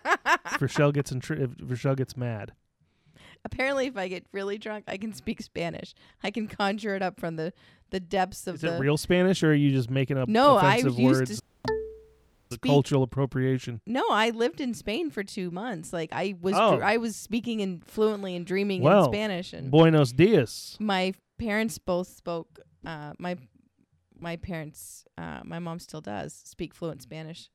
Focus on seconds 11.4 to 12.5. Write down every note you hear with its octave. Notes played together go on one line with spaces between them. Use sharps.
B1 A4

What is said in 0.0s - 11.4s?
Rochelle gets in tr- Rochelle gets mad. Apparently, if I get really drunk, I can speak Spanish. I can conjure it up from the the depths of Is the. it real Spanish or are you just making up No, I offensive used to words,